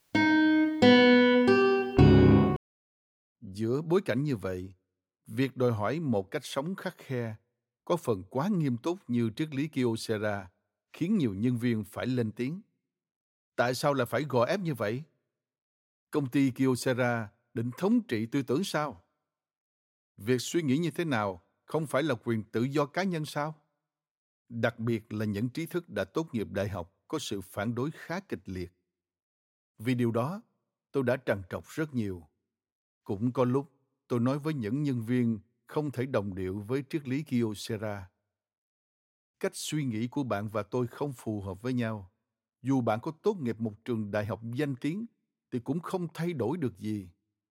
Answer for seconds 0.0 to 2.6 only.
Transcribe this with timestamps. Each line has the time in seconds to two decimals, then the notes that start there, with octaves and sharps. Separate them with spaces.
0.15 D#4
0.82 B3
1.47 G4
1.99 D2 G#2 C#3 F#4